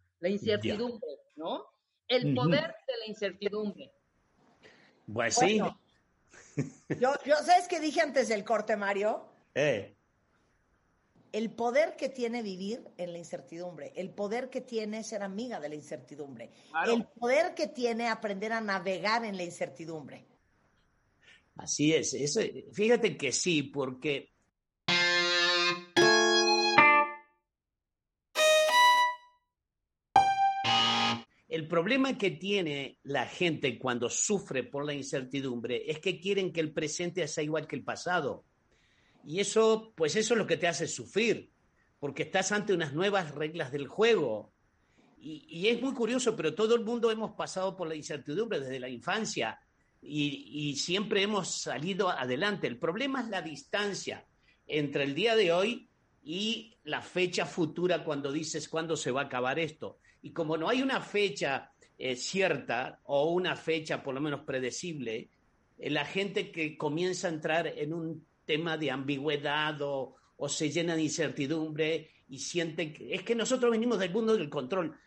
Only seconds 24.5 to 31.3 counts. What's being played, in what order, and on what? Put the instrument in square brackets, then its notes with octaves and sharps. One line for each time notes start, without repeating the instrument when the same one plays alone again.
[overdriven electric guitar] F3
[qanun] A3 F4 [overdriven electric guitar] G#5
[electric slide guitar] D4
[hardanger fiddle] D#5
B5
[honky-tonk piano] G5
[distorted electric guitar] A#2 G#4